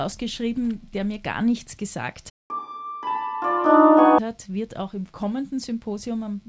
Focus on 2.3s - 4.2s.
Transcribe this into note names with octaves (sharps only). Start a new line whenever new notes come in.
D6
A5 B5
F4 D5
D4 D#4
B3 G#5 C#6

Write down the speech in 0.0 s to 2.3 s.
rausgeschrieben, der mir gar nichts gesagt